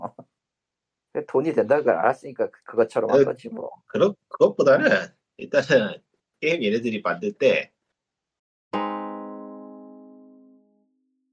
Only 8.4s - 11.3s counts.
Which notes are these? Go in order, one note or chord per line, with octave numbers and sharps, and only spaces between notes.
G#3 C4 D#4 B4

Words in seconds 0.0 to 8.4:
돈이 된다는 걸 알았으니까 그- 그것처럼 한 어, 거지 뭐. 그런 그것보다는 일단은 게임 얘네들이 만들 때